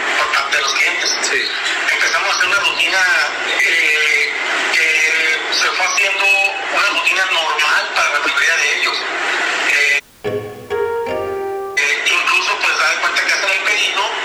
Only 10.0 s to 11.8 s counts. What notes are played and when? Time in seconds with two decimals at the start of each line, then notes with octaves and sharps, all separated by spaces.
10.25 G#2 B2 F#4
10.71 F#4 G#4 A#4
11.07 C4 D#4 F4 G4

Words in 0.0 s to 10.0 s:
por parte de los clientes Sí. empezamos a hacer una rutina eh, que se fue haciendo una rutina normal para la mayoría de ellos.